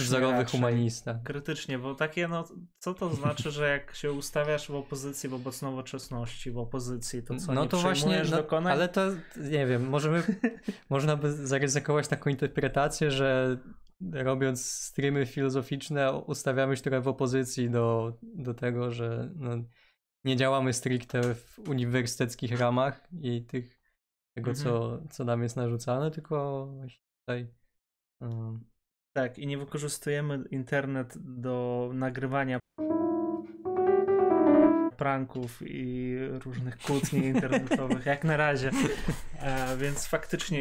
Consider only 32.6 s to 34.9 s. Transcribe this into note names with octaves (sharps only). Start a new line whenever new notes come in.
D#4
E4
F4
F#4
F#4
G4
G4
F#4
E4
D#4
D4
D#4
E4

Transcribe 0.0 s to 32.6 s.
wzorowy raczej. humanista. Krytycznie, bo takie, no, co to znaczy, że jak się ustawiasz w opozycji wobec nowoczesności, w opozycji, to co, no to właśnie, no, dokonań? ale to nie wiem, możemy, można by zaryzykować taką interpretację, że robiąc streamy filozoficzne ustawiamy się trochę w opozycji do, do tego, że no, nie działamy stricte w uniwersyteckich ramach i tych, tego, Mhm. co, co nam jest narzucane, tylko właśnie tutaj um, Tak, i nie wykorzystujemy internet do nagrywania